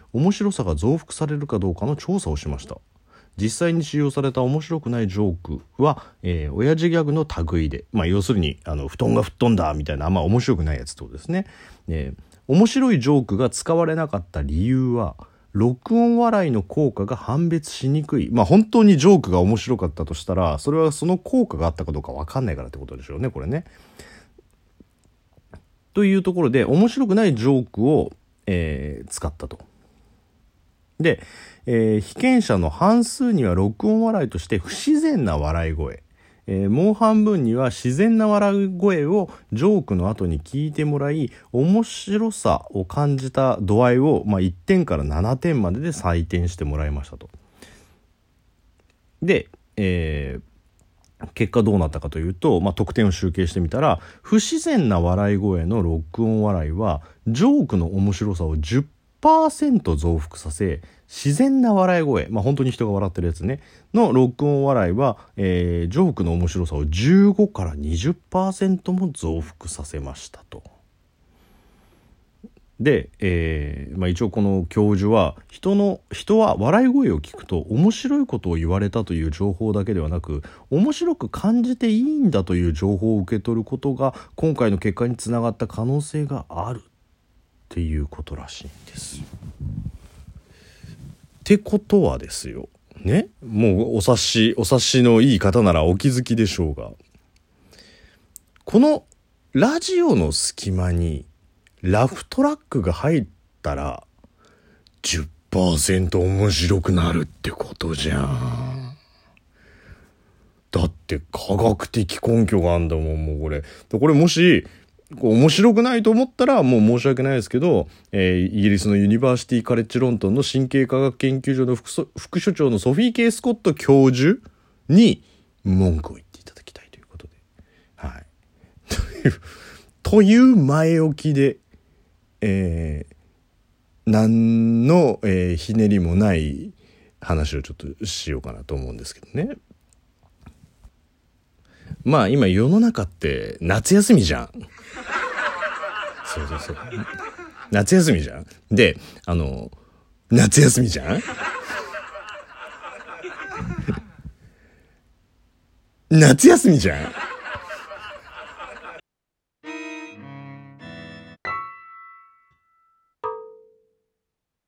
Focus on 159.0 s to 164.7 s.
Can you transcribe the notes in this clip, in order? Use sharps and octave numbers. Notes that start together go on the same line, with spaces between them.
D#4 E4 A#4 E5 D#6
G#2 C#3
E2 G#2 B3 E5 A6
C#6 E6 B6
A4 B4 A#5 B5 D6 D#6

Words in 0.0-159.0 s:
面白さが増幅されるかどうかの調査をしました。実際に使用された面白くないジョークは、えー親父ギャグの類で、まあ、要するにあの布団が吹っ飛んだみたいなあんま面白くないやつってことですね、えー面白いジョークが使われなかった理由は録音笑いの効果が判別しにくいまあ本当にジョークが面白かったとしたらそれはその効果があったかどうか分かんないからってことでしょうねこれね。というところで面白くないジョークを、えー使ったと。で、えー被験者の半数には録音笑いとして不自然な笑い声、えーもう半分には自然な笑い声をジョークの後に聞いてもらい面白さを感じた度合いを、まあ、1点から7点までで採点してもらいましたと。で、えー 結果どうなったかというと、まあ、得点を集計してみたら不自然な笑い声の録音笑いはジョークの面白さを10% 増幅させ自然な笑い声、まあ、本当に人が笑ってるやつね の録音笑いは、えージョークの面白さを15から20%も増幅させましたと。で、えーまあ、一応この教授は人の人は笑い声を聞くと面白いことを言われたという情報だけではなく面白く感じていいんだという情報を受け取ることが今回の結果につながった可能性があるっていうことらしいんです。ってことはですよね？もうお察しお察しのいい方ならお気づきでしょうがこのラジオの隙間にラフトラックが入ったら 10%面白くなるってことじゃん。だって科学的根拠があんだもん、もうこれ。これもし、こう面白くないと思ったらもう申し訳ないですけど、えーイギリスのユニバーシティ・カレッジ・ロンドンの神経科学研究所の副副所長のソフィー・ケイ・スコット教授に文句を言っていただきたいということで。はい。という、という前置きで、えー何の、えーひねりもない話をちょっとしようかなと思うんですけどね。まあ今世の中って夏休みじゃん。そうそうそう。夏休みじゃん。で、あの、夏休みじゃん？夏休みじゃ